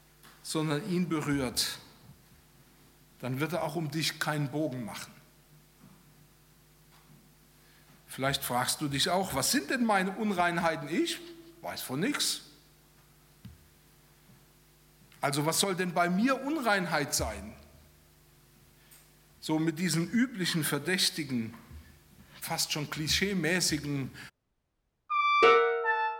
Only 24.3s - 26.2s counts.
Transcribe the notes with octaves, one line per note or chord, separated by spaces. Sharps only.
D6
A#4 E5 F#5
A5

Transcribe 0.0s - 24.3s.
sondern ihn berührt, dann wird er auch um dich keinen Bogen machen. Vielleicht fragst du dich auch, was sind denn meine Unreinheiten? Ich weiß von nichts. Also was soll denn bei mir Unreinheit sein? So mit diesen üblichen verdächtigen, fast schon klischeemäßigen